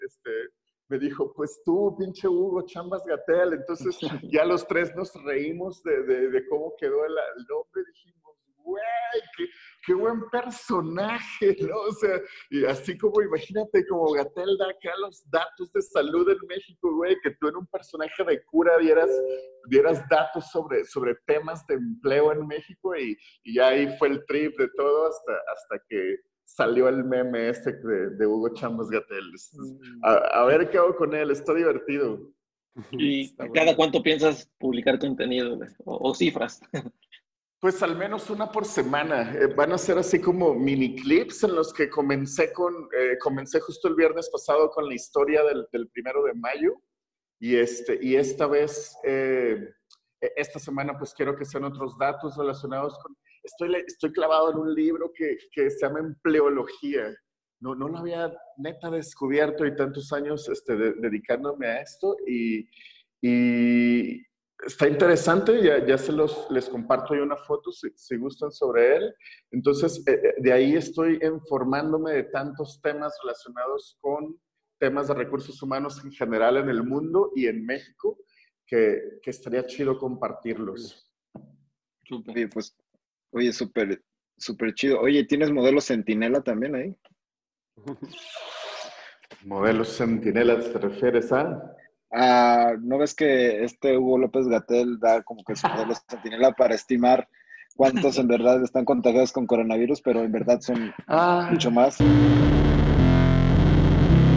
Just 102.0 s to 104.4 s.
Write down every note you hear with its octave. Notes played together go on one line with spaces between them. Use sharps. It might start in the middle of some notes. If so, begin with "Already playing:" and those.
Already playing: C2 A#2 D4
E1 D2 D3
F1 F2 C3
F1 F2 D3
D3
C2 C3 E3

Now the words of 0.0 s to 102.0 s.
este, me dijo, pues tú, pinche Hugo, chambas Gatel. Entonces ya los tres nos reímos de, de, de cómo quedó el, el nombre, dijimos, güey, qué, qué, buen personaje, ¿no? O sea, y así como imagínate como Gatel da acá los datos de salud en México, güey, que tú en un personaje de cura dieras, dieras datos sobre, sobre temas de empleo en México y, y ahí fue el trip de todo hasta, hasta que salió el meme este de, de Hugo Chambas Gatel. Mm. A, a, ver qué hago con él, está divertido. ¿Y está cada bueno. cuánto piensas publicar contenido o, o cifras? Pues al menos una por semana. Eh, van a ser así como mini clips en los que comencé con, eh, comencé justo el viernes pasado con la historia del, primero de mayo. Y, este, y esta vez, eh, e, esta semana, pues quiero que sean otros datos relacionados con... Estoy, estoy clavado en un libro que, que se llama Empleología. No, no lo había neta descubierto y tantos años este, de, dedicándome a esto. Y, Está interesante, ya, ya se los, les comparto yo una foto si, si gustan sobre él. Entonces, eh, de ahí estoy informándome de tantos temas relacionados con temas de recursos humanos en general en el mundo y en México, que, que estaría chido compartirlos. Oye, pues, oye, súper, súper chido. Oye, ¿tienes modelo Centinela también ahí? Modelos Centinela, ¿te refieres a? Uh, ¿No ves que este Hugo López Gatel da como que su modelo sentinela para estimar cuántos en verdad están contagiados con coronavirus, pero en verdad son ah, mucho más?